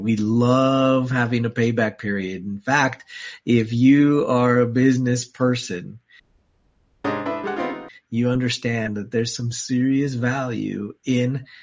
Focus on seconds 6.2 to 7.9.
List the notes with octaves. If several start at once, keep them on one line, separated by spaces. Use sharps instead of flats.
G#2 C3 C#4 D4 D#5 D#6
D4 E4 B4 E5
G3 G#3 F#5
B3 C4 D#4 F4
D#4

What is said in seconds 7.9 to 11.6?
you understand that there's some serious value in